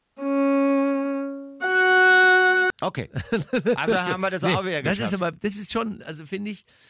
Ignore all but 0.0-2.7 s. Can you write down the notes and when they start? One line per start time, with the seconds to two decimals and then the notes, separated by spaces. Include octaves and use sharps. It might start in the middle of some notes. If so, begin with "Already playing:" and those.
0.22 C#4
1.66 F#4 F#5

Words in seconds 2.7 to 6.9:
Okay. Also haben wir das auch wieder das geschafft. ist aber, das ist schon, also finde ich,